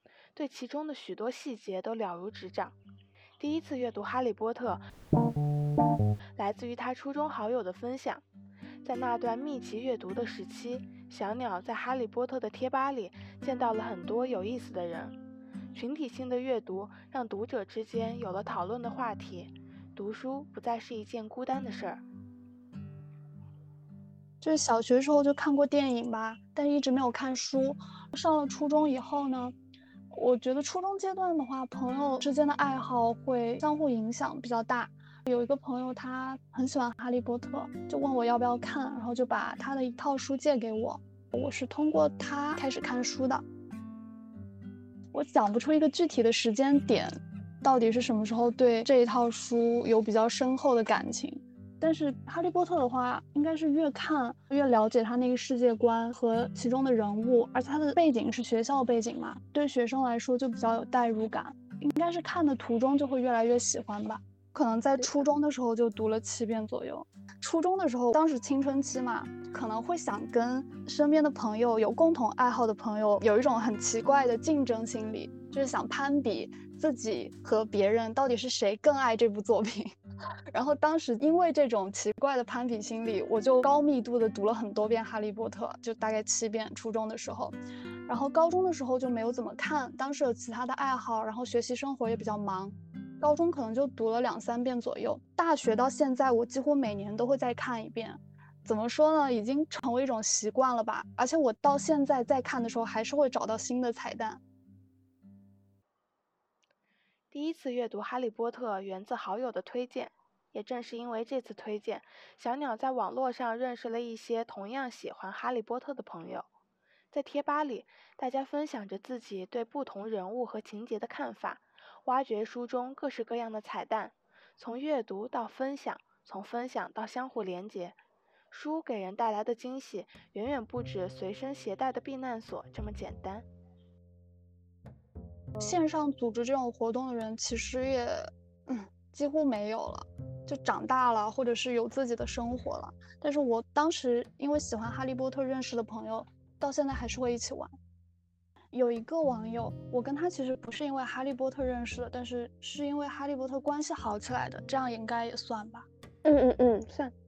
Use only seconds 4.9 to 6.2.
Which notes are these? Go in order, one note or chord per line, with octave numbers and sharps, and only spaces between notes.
D3 E3 A#3
D3
D#3 E3 A#3 D4
G#2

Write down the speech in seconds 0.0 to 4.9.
对其中的许多细节都了如指掌。第一次阅读《哈利波特》